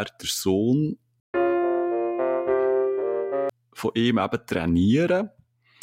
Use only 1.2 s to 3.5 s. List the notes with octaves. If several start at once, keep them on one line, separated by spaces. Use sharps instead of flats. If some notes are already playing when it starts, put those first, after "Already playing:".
C#3 F4
C3
A#2
C3
C3 G4
G#2
A#2
C#3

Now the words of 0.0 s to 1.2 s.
der Sohn